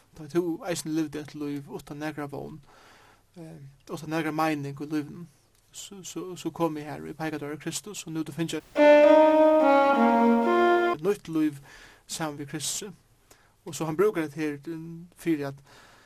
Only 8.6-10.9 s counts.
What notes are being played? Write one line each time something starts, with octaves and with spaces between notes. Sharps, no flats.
D4
D#4
C#4
A#3
F4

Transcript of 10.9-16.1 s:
et nytt liv sammen med Kristus. Og så han brukar det her fyrir at